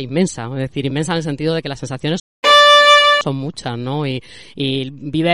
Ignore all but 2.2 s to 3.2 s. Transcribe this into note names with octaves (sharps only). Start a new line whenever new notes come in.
D5